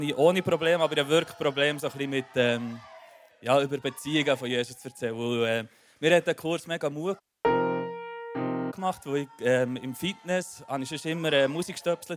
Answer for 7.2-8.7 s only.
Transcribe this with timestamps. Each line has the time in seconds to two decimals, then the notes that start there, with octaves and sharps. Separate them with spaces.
7.45 C3 F3 C4 D#4 A#4
8.35 C3 F3 C4 D#4